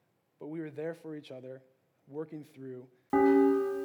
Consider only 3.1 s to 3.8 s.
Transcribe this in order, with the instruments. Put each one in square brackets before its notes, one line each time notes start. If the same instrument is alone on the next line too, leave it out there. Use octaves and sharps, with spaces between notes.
[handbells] C#4 [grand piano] G4